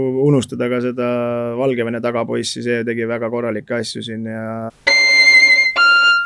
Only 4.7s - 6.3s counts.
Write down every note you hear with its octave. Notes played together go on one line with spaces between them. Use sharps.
C7
F6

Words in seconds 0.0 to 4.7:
unustada ka seda Valgevene tagapoissi, see tegi väga korralikke asju siin ja